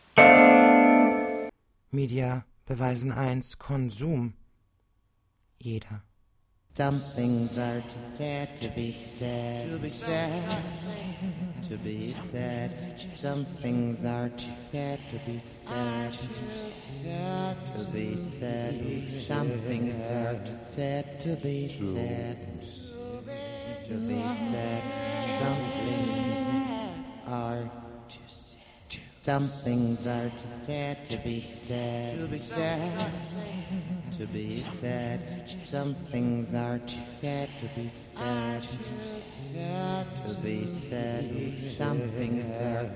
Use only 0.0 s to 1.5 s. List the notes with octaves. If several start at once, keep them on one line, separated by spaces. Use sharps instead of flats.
A3 B3 D4 A4 C5 D#5 F5 C#7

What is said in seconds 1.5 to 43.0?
Media beweisen eins Konsum. Jeder. Some things are too sad to be sad. To be sad. To be sad. Some things are too sad to be sad. To be sad. Some things are too sad to be sad. To be sad. Some things are. Some things are too sad to be sad. To be sad to be sad. Some things are too sad to be sad. To be sad. Some things are